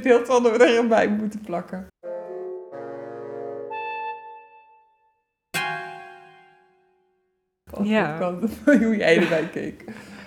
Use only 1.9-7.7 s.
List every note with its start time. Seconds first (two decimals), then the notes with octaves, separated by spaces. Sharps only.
2.04 F3 G#3 A3 C5
2.27 F#4
2.72 A#2 C#3 A#4
3.70 A5
5.54 F#4 F5 G5 G#5 C6